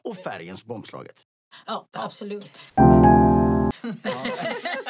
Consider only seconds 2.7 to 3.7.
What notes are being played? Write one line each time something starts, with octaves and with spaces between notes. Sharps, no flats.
D2 C3 F3 G5
G#5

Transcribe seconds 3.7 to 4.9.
Ja.